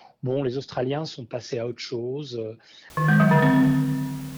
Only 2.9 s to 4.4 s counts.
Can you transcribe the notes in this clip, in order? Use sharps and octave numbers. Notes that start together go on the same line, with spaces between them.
D#3
G#3
F#3
D3
C4